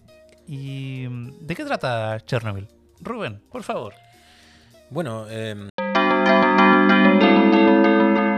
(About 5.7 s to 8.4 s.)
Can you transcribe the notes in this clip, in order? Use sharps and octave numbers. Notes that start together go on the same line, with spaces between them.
G3
B3 D4 F#4
G3
B3 D4 F#4
G3
B3 D4 F#4
G3
B3 D4 F#4
G#3
C4 E4 A4
G#3
C4 E4 A4
G#3
C4 E4 A4
G#3
C4 E4 A4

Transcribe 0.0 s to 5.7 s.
¿Y mm, de qué trata Chernobyl? Rubén, por favor. Bueno, eh,